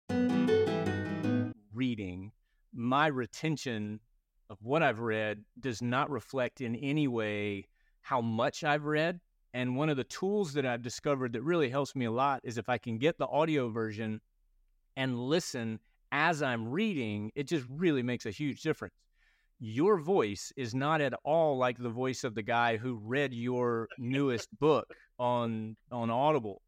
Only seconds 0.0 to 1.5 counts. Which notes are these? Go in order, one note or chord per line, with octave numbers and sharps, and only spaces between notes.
F#2 B3
E3 G3 B3
G2 F#4 A4
E3 G3 E4 G4
G2 D#4 F#4
E3 G3
A2 B3 D#4